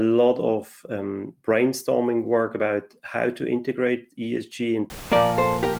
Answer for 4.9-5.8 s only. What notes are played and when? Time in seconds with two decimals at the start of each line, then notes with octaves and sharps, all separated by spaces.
5.12 A#2 F3 A#3 A#4 D5
5.38 A4 C5
5.63 G4 A#4